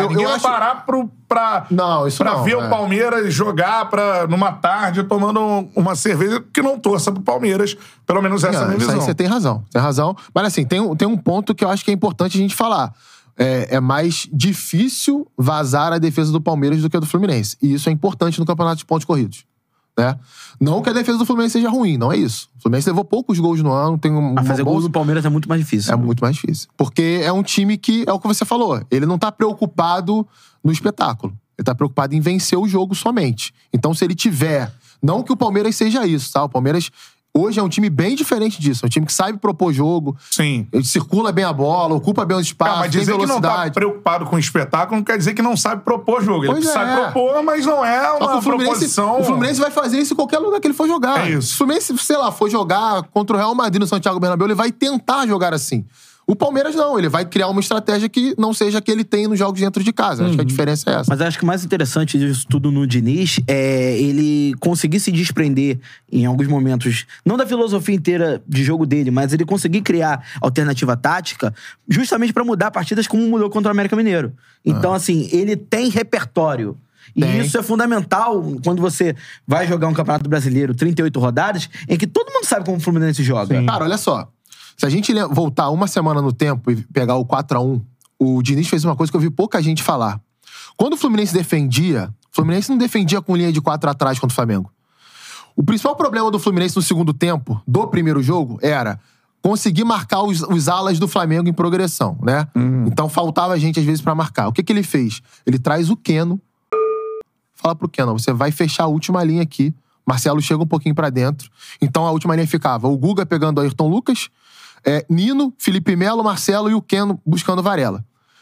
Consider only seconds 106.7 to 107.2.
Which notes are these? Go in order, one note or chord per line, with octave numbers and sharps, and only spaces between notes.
A4